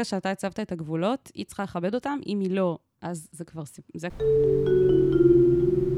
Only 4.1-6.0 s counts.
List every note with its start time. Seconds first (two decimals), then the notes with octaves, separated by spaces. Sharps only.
4.20 C#3 A4
4.36 D4
4.44 G4
4.52 F#3
4.66 B3 F#4
4.82 C#3
4.89 E4
4.98 D4
5.12 C3 F4
5.29 C4
5.44 D#3
5.60 G3 F#4
5.75 C3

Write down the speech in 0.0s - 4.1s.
שאתה הצבת את הגבולות, היא צריכה לכבד אותם, אם היא לא, אז זה כבר, זה